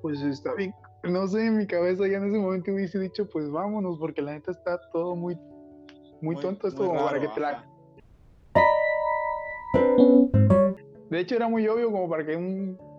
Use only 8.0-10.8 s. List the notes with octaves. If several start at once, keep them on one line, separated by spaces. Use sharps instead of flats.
D5 D#5 A#5 B5 B6
C4 D4 B4
B3 C#4
G#2 C4
G3 C#5